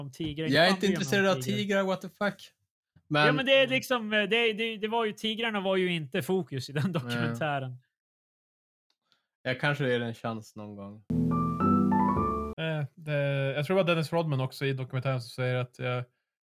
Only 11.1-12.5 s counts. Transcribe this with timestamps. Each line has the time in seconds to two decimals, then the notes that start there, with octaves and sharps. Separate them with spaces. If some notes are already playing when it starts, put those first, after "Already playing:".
Already playing: E2 B2 A3
11.31 D6
11.60 G2 E3 G3 B3 E6
11.92 A5
11.99 B5
12.08 C#6
12.16 D2 D3 A3 D6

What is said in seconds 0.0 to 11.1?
om tigrar. jag är inte intresserad av tigrar, what the fuck. Men, ja men det är liksom, eh, det, det, det var ju, tigrarna var ju inte fokus i den dokumentären. jag kanske ger den en chans någon gång.